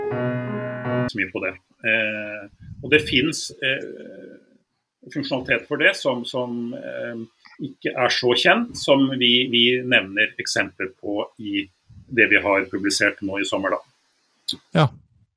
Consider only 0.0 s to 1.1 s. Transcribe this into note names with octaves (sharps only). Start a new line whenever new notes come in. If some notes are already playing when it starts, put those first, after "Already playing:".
Already playing: G#4
B2
G#3
B2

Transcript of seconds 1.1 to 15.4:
så mye på det. Uh, og det fins funksjonalitet for det som, som ikke er så kjent som vi, vi nevner eksempler på i det vi har publisert nå i sommer. Da. Ja.